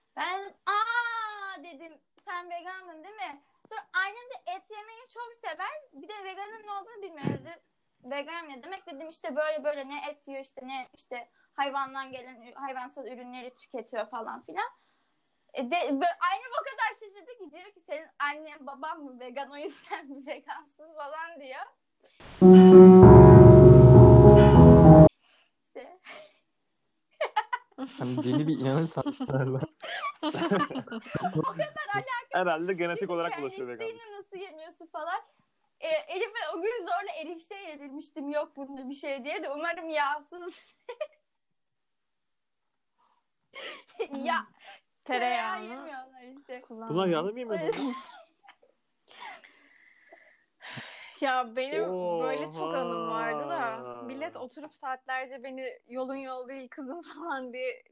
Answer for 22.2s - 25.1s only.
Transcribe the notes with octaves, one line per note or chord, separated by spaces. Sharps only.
F#3
F#3
C#2
C#2
B2
C#2
G#3
E2
D#3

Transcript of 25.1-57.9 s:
İşte Hani deli bir inanış sanatlarla. Herhalde genetik olarak bulaşıyor erişteyle nasıl yemiyorsun falan. E, Elif'e o gün zorla erişte yedirmiştim yok bunda bir şey diye de umarım yağsız. ya tereyağı yemiyorlar işte. kullan. Bunlar yağlı mı yemiyor? Ya benim Oha. böyle çok anım vardı da millet oturup saatlerce beni yolun yol değil kızım falan diye